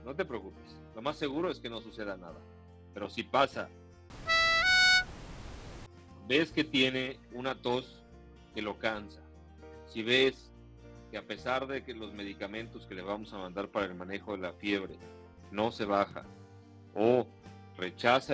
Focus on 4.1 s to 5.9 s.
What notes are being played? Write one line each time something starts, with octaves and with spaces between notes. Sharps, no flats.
E5
F#5